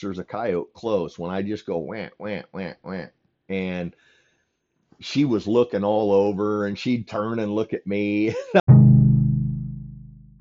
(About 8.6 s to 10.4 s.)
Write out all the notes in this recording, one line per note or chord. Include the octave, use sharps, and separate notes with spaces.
G#1 C3 D#3 G#3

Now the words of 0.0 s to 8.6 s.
there's a coyote close. When I just go wham, wham, wham, wham, and she was looking all over, and she'd turn and look at me.